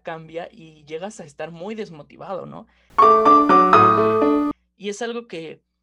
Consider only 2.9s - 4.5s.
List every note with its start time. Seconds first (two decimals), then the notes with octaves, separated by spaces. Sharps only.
2.98 C#6
3.02 A3 D6
3.25 D4 D6
3.49 F#3 D6
3.73 A2 D#6
3.97 A3
4.22 D4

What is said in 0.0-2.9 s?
cambia y llegas a estar muy desmotivado, ¿no?